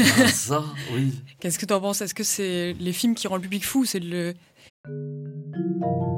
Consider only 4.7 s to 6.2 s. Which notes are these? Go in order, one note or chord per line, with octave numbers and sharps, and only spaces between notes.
D3 B3 G#4
D#3
F3 F#3 E4 F4
G2 C3 E3 A#4 D#5 F5
F2 A#2 F4 A5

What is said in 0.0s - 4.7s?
ça, oui. Qu'est-ce que tu en penses? Est-ce que c'est les films qui rendent le public fou ou c'est le,